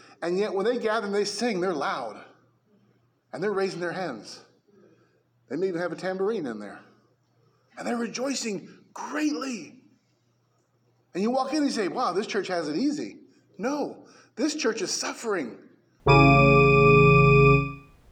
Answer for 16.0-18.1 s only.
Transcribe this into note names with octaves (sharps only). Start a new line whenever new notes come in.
A1 C#3 D6 D#7